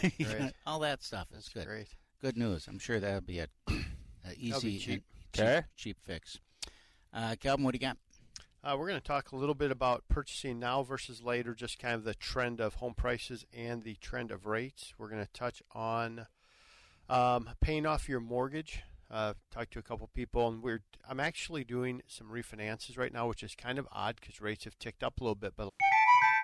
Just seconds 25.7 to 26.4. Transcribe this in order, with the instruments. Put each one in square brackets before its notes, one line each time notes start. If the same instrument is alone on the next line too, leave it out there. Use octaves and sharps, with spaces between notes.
[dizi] G5 [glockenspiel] C#7
[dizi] A5 [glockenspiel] B6 D7
[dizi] B5
[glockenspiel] C#7
[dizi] A5 [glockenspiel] G6 B6